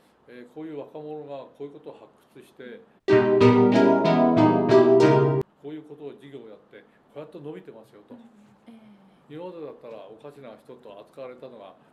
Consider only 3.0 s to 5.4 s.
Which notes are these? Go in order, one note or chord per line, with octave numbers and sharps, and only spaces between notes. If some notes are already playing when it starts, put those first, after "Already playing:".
B2 G#3 D#4 G4
A#2 G3 B3 G4 A#4
G#3 C#4 E4 A#4
E3 G#3 B3 E4
A#2 G3 A#3 D#4 G#4
B2 A#3 E4 G4
C#3 G#3 D#4 G4 A#4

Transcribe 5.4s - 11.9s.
こういうことを事業をやってこうやって伸びてますよと。え今までだったらおかしな人と扱われたのが